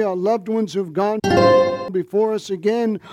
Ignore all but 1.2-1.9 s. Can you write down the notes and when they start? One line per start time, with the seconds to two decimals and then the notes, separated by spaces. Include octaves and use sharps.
1.24 G4
1.30 F4
1.37 C5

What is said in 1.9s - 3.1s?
before us again,